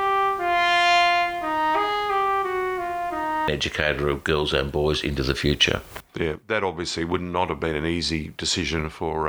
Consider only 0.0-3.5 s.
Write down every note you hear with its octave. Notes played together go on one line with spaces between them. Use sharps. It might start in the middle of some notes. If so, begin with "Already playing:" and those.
Already playing: G4
F4
D#4
G#4
G4
F#4
F4
D#4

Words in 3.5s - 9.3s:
educator of girls and boys into the future. Yeah, that obviously would not have been an easy decision for